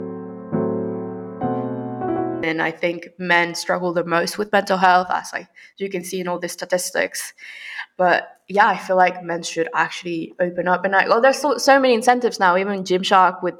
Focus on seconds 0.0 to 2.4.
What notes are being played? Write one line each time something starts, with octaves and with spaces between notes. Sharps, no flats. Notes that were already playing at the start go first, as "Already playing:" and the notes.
Already playing: A2 F#3 A3 C4
A2 F#3 A3 C4
B2 A3 C4 F#5
F#4
E4
F#4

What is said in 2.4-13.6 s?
and I think men struggle the most with mental health, as like you can see in all the statistics. But yeah, I feel like men should actually open up. And I, well, there's so, so many incentives now, even Gymshark with